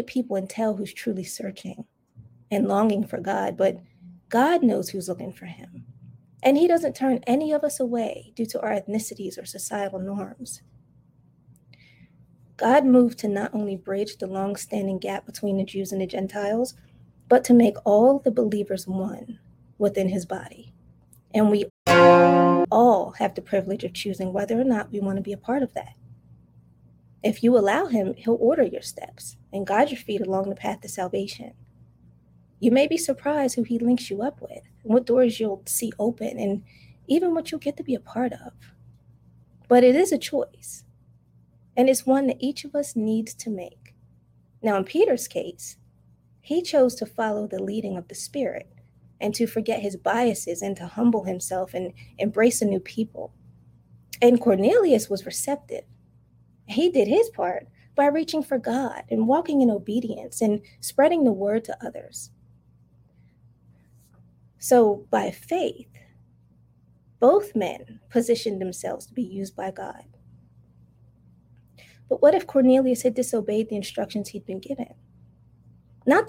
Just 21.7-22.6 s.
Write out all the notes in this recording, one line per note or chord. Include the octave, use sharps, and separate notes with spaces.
F3 C#4 F4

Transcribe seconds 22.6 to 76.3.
all have the privilege of choosing whether or not we want to be a part of that. If you allow him, he'll order your steps and guide your feet along the path to salvation. You may be surprised who he links you up with, what doors you'll see open, and even what you'll get to be a part of. But it is a choice and it's one that each of us needs to make. Now, in Peter's case, he chose to follow the leading of the Spirit and to forget his biases and to humble himself and embrace a new people. And Cornelius was receptive. He did his part by reaching for God and walking in obedience and spreading the word to others. So, by faith, both men positioned themselves to be used by God. But what if Cornelius had disobeyed the instructions he'd been given? Not